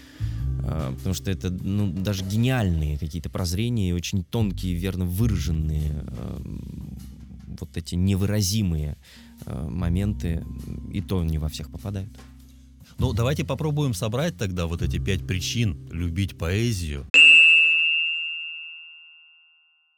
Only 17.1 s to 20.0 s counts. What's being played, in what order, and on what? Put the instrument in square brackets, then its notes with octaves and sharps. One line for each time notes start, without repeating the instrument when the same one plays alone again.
[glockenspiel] E7 F7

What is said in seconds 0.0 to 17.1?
А, потому что это ну, даже гениальные какие-то прозрения, очень тонкие, верно выраженные, а, вот эти невыразимые а, моменты, и то не во всех попадают. Ну, давайте попробуем собрать тогда вот эти пять причин любить поэзию.